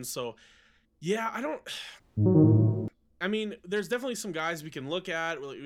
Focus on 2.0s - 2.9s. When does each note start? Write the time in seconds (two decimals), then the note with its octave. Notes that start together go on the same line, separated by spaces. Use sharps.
2.17 G#2
2.26 F#3
2.35 D#3
2.44 A2